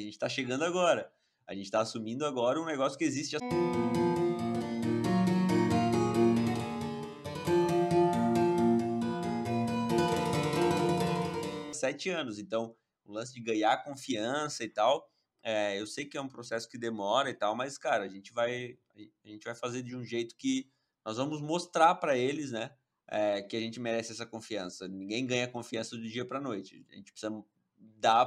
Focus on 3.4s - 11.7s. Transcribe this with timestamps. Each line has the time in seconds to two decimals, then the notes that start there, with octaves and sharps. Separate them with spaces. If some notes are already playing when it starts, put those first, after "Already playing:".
Already playing: B3
3.51 F3
3.73 A#2
3.94 F3
4.16 F3
4.39 A#2
4.54 B3
4.61 A#2 D4
4.82 A#2 D#4
5.04 F#3 F4
5.27 F#3 F#4
5.49 A#2 D#4
5.70 A#2 F4
5.93 F#3 G#4
6.14 A#2 F4
6.36 D3 G#4
6.47 F#4
6.55 D3 G#4
6.81 D3
7.03 D3
7.24 D3 D5
7.35 B4
7.45 F3 D5
7.69 F3
7.91 F3
8.13 A#2
8.35 F3
8.58 A#2
8.79 A#2
9.01 F3 B4
9.23 A#2 G#4
9.45 A#2 B4
9.67 A#2 B4
9.89 F3 A#4
9.98 B4
10.08 A#4
10.12 D3 B4
10.25 A#4
10.33 D3 B4
10.43 A#4
10.53 F3 B4
10.61 A#4
10.71 B4
10.77 F3 A#4
10.89 B4
10.97 D3 A#4
11.07 B4
11.15 A#4
11.22 D3 B4
11.34 A#4
11.43 D3 B4
11.52 A#4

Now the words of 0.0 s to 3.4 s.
a gente tá chegando agora. A gente tá assumindo agora um negócio que existe há